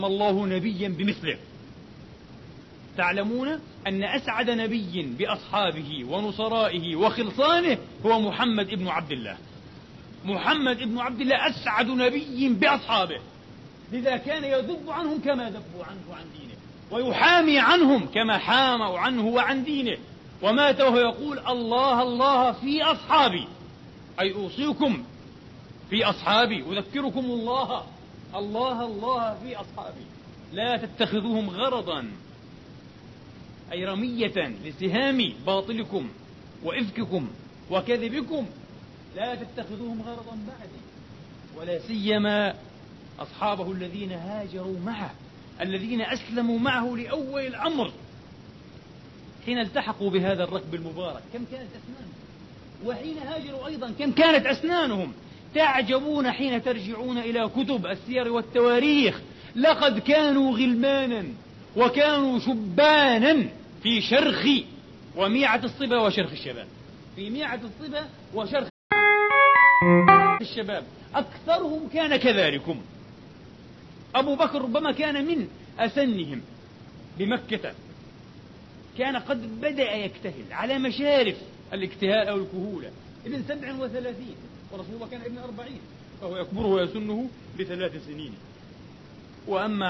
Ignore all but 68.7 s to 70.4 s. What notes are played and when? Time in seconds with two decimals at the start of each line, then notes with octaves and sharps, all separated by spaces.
68.92 G#4
69.30 C#5
69.56 B5
69.82 F3
70.08 G4
70.21 G#4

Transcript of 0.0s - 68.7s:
الله نبيا بمثله؟ تعلمون أن أسعد نبي بأصحابه ونصرائه وخلصانه هو محمد ابن عبد الله. محمد ابن عبد الله أسعد نبي بأصحابه. لذا كان يذب عنهم كما ذبوا عنه وعن دينه ويحامي عنهم كما حاموا عنه وعن دينه. ومات وهو يقول الله الله في أصحابي. أي أوصيكم في أصحابي أذكركم الله. الله الله في أصحابي. لا تتخذوهم غرضا. أي رمية لسهام باطلكم وإفككم وكذبكم. لا تتخذوهم غرضا بعدي ولا سيما أصحابه الذين هاجروا معه الذين أسلموا معه لأول الأمر. حين التحقوا بهذا الركب المبارك. كم كانت أسنانهم؟ وحين هاجروا أيضا كم كانت أسنانهم؟ تعجبون حين ترجعون إلى كتب السير والتواريخ. لقد كانوا غلمانا وكانوا شبانا في شرخ وميعة الصبا وشرخ الشباب. في ميعة الصبا وشرخ